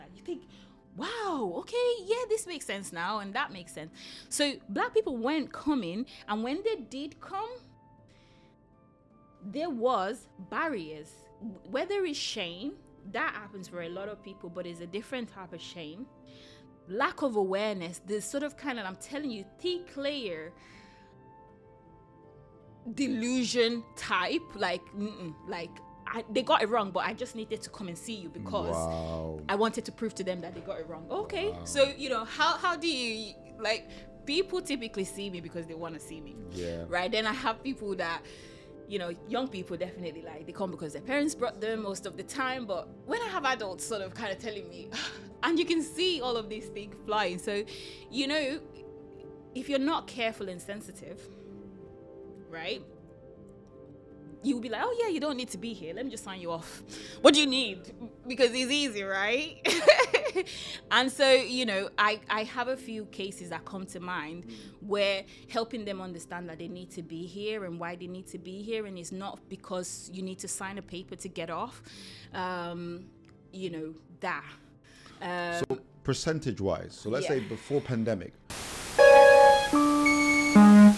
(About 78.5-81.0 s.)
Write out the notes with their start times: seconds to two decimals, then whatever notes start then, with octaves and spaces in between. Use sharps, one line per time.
78.99 B4 C#5 D5 G#5
79.73 D4 D6
80.06 C#7
80.56 G#3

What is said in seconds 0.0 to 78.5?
And you think wow okay yeah this makes sense now and that makes sense. So black people weren't coming and when they did come there was barriers. Whether it's shame that happens for a lot of people but it's a different type of shame. Lack of awareness this sort of kind of i'm telling you thick layer delusion type like like I, they got it wrong but i just needed to come and see you because Wow. I wanted to prove to them that they got it wrong. Okay, so you know how how do you like people typically see me because they want to see me, Yeah. right? Then I have people that you know young people definitely like they come because their parents brought them most of the time. But when I have adults sort of kind of telling me, and you can see all of these things flying, so you know if you're not careful and sensitive, right? You'll be like, oh yeah, you don't need to be here. Let me just sign you off. What do you need? Because it's easy, right? and so, you know, I, I have a few cases that come to mind where helping them understand that they need to be here and why they need to be here. And it's not because you need to sign a paper to get off. Um, you know, that. Um, So percentage wise, so let's say before pandemic,